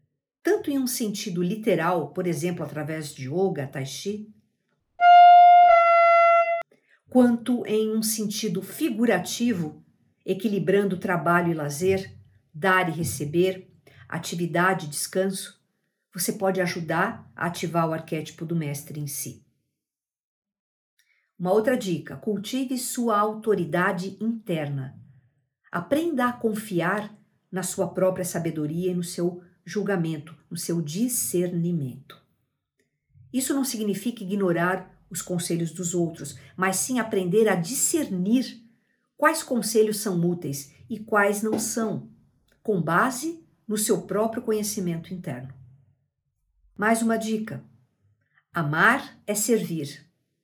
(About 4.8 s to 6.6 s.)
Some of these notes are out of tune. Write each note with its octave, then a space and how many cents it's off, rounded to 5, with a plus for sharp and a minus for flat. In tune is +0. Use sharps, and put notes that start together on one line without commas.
F5 +20
F5 -45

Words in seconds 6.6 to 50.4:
quanto em um sentido figurativo, equilibrando trabalho e lazer, dar e receber, atividade e descanso, você pode ajudar a ativar o arquétipo do mestre em si. Uma outra dica: cultive sua autoridade interna. Aprenda a confiar na sua própria sabedoria e no seu julgamento, no seu discernimento. Isso não significa ignorar os conselhos dos outros, mas sim aprender a discernir quais conselhos são úteis e quais não são, com base no seu próprio conhecimento interno. Mais uma dica: amar é servir.